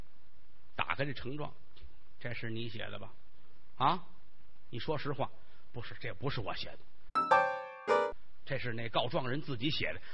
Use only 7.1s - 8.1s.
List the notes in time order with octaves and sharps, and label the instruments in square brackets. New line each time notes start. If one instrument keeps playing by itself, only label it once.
[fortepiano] E6
C5 C#5 G5 A5 D6
G#4 A#4 B4 D5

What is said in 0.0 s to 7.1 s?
打开这呈状，这是你写的吧？啊？你说实话，不是，这不是我写的，